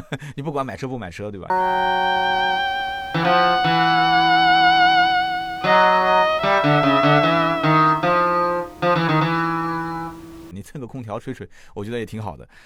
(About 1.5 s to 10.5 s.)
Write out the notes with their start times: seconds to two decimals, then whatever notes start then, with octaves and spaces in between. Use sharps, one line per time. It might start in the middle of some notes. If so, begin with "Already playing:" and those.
Already playing: F#3
1.65 G5
3.14 E3
3.25 F3 F#5
3.64 E3
5.64 F#3 D#5
6.04 D#5
6.43 G3 E5
6.64 D3
6.83 C#3
7.03 D3
7.23 E3
7.63 D#3
8.03 F3
8.82 F3
8.96 E3
9.09 D#3
9.21 E3